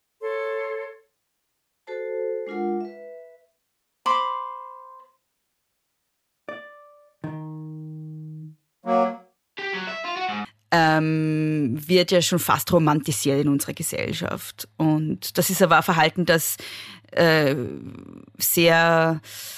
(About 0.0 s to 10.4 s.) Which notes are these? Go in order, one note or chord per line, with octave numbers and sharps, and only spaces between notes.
A4 C#5 C6
F#4 A4 C5 A5
G#3 D4 F4 A#4 F#5
B4 E5
C5 B5 C6 D6
D5
D#3
F#3 A#3
G4
F#3
E5
F4
F#4
G#2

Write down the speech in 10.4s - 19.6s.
ähm, wird ja schon fast romantisiert in unserer Gesellschaft. Und das ist aber ein Verhalten, das äh, sehr